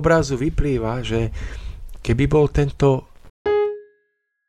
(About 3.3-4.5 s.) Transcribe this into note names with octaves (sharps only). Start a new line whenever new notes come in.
G#4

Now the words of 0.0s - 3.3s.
obrazu vyplýva, že keby bol tento